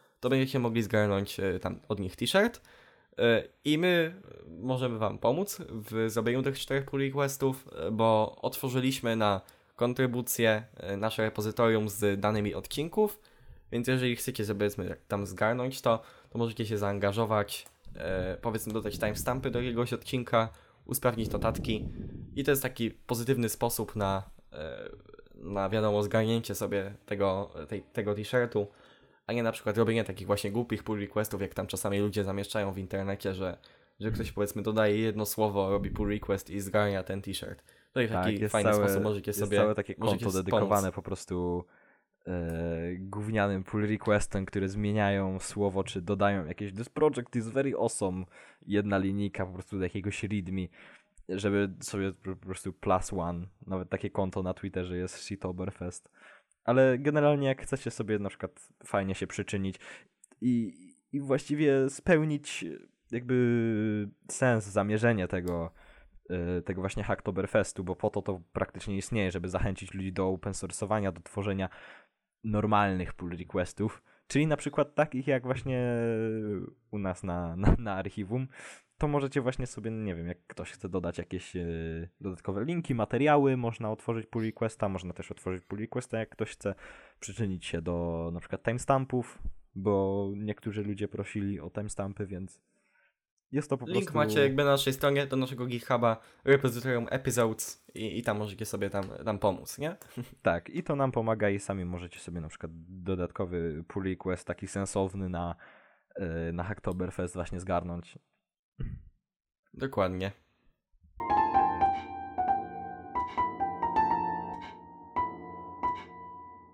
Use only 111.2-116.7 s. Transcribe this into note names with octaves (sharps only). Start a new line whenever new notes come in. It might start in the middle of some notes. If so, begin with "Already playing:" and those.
Already playing: A#5 C6
G#5
A5
G5
G#5
G5
F#5
G5
B5
B5
G5
A#5
A5
A#5
B5
B5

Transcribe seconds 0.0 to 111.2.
to będziecie mogli zgarnąć e, tam od nich t-shirt. E, I my możemy Wam pomóc w zrobieniu tych czterech pull requestów, e, bo otworzyliśmy na kontrybucję e, nasze repozytorium z danymi odcinków, więc jeżeli chcecie sobie tam zgarnąć to, to możecie się zaangażować, e, powiedzmy dodać timestampy do jakiegoś odcinka, usprawnić notatki. I to jest taki pozytywny sposób na, e, na wiadomo, zgarnięcie sobie tego, tej, tego t-shirtu, a nie na przykład robienie takich właśnie głupich pull requestów, jak tam czasami ludzie zamieszczają w internecie, że, że ktoś powiedzmy dodaje jedno słowo, robi pull request i zgarnia ten t-shirt. To jest taki jest fajny całe, sposób, możecie jest sobie całe takie konto pomóc. dedykowane po prostu e, gównianym pull requestem, które zmieniają słowo, czy dodają jakieś this project is very awesome, jedna linijka po prostu do jakiegoś readme, żeby sobie po prostu plus one, nawet takie konto na Twitterze jest Shitoberfest. Ale generalnie jak chcecie sobie na przykład fajnie się przyczynić i, i właściwie spełnić jakby sens, zamierzenie tego, y, tego właśnie Hacktoberfestu, bo po to to praktycznie istnieje, żeby zachęcić ludzi do open source'owania, do tworzenia normalnych pull requestów, czyli na przykład takich jak właśnie u nas na, na, na archiwum, to możecie właśnie sobie, nie wiem, jak ktoś chce dodać jakieś y, dodatkowe linki, materiały, można otworzyć pull requesta, można też otworzyć pull requesta, jak ktoś chce przyczynić się do na przykład timestampów, bo niektórzy ludzie prosili o timestampy, więc jest to po Link prostu... macie jakby na naszej stronie do naszego GitHuba, repozytorium episodes i, i tam możecie sobie tam, tam pomóc, nie? Tak, i to nam pomaga i sami możecie sobie na przykład dodatkowy pull request taki sensowny na, y, na Hacktoberfest właśnie zgarnąć. Dokładnie.